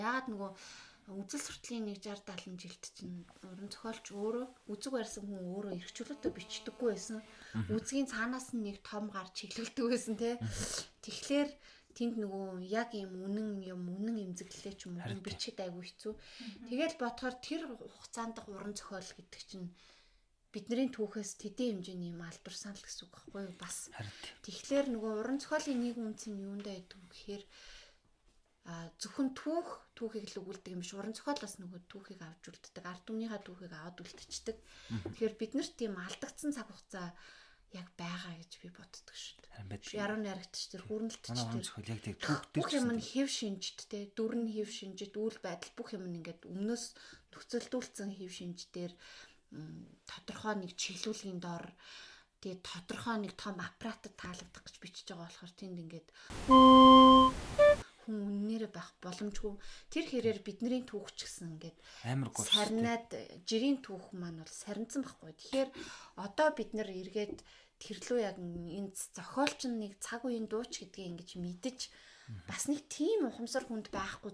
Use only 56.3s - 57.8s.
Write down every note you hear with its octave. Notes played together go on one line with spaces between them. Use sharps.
C4 C6
D5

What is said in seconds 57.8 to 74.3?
хүн үннээрээ байх боломжгүй. Тэр хэрээр бидний түүх ч гэсэн ингээд амар гоо сарнаад жирийн түүх маань бол сарнцсан байхгүй. Тэгэхээр одоо бид нэр эргээд тэрлүү яг энэ зохиолч нэг цаг үеийн дууч гэдгийг ингэж мэдэж бас нэг тийм ухамсар хүнд байхгүй.